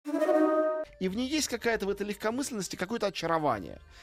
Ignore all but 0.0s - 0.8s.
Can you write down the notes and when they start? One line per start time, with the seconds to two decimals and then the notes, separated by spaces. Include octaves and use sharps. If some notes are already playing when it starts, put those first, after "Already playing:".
0.06 D4
0.13 E4
0.20 D#5
0.26 F#4
0.33 D#4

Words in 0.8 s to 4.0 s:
И в ней есть какая-то в этой легкомысленности какое-то очарование.